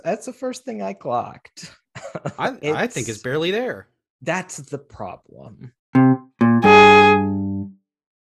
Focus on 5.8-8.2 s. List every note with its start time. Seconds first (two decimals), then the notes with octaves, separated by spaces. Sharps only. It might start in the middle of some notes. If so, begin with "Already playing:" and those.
5.95 C3
6.41 A#2
6.64 G2 G#4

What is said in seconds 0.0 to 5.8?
that's the first thing I clocked. I, I think it's barely there. that's the problem.